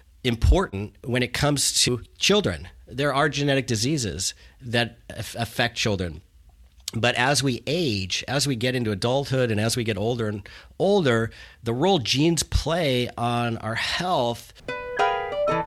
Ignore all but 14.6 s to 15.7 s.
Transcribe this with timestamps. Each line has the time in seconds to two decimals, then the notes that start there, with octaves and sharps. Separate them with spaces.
14.68 B4
14.99 G#4 A#4 B4 F5 G5 G#5
15.32 D5
15.48 E3 F3 A4 D#5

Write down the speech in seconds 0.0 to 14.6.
important when it comes to children. There are genetic diseases that affect children. But as we age, as we get into adulthood, and as we get older and older, the role genes play on our health,